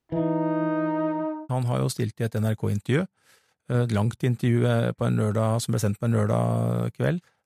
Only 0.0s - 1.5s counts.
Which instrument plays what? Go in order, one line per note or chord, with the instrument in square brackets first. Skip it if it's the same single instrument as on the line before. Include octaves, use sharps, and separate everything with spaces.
[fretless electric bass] E3 [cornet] D#4